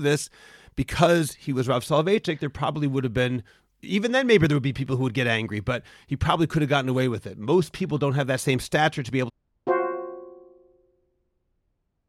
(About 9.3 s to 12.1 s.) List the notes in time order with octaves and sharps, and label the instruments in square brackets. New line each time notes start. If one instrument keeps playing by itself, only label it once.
[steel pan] F4 F#4 C5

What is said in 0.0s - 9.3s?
this because he was rav soloveitchik there probably would have been even then maybe there would be people who would get angry but he probably could have gotten away with it most people don't have that same stature to be able